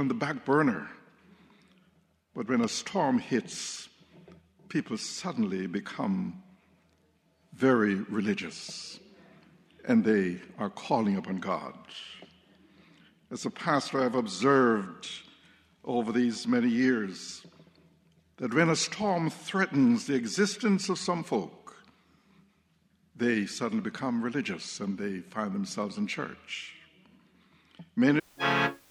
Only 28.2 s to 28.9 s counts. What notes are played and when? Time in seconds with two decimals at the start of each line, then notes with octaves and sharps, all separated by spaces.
28.39 C#3 F3 A3 C#4 G#5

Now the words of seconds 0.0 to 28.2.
on the back burner. But when a storm hits, people suddenly become very religious and they are calling upon God. As a pastor, I've observed over these many years that when a storm threatens the existence of some folk, they suddenly become religious and they find themselves in church. Many